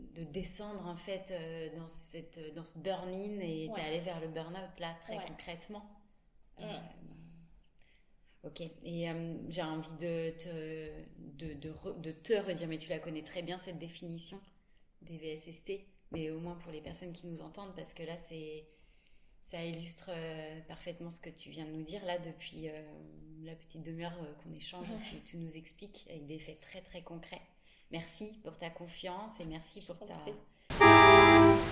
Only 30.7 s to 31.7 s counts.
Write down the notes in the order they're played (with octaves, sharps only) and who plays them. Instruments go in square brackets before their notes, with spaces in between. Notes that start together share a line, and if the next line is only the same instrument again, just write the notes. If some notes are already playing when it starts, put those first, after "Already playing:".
[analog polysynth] G#2 E4 G4 [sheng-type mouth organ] G#4 A#5 D6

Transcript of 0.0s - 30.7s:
de descendre en fait euh, dans, cette, dans ce burn-in et Ouais. t'es allé vers le burn-out là très Ouais. concrètement. Mm. Euh, ok, et euh, j'ai envie de te, de, de, re- de te redire, mais tu la connais très bien cette définition des VSST, mais au moins pour les personnes qui nous entendent parce que là c'est ça illustre euh, parfaitement ce que tu viens de nous dire là depuis euh, la petite demi-heure euh, qu'on échange. tu, tu nous expliques avec des faits très très concrets. Merci pour ta confiance et merci pour ta,